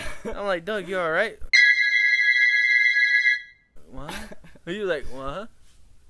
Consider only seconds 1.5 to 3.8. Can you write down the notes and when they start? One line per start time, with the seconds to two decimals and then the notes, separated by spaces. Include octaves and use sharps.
1.53 G#6 B6 C7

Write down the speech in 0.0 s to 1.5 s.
I'm like, Doug, you all right?